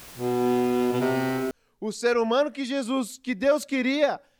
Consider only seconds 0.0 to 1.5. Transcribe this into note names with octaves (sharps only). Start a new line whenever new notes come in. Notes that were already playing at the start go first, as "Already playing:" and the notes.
B2
B2
C3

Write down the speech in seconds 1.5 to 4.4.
O ser humano que Jesus, que Deus queria,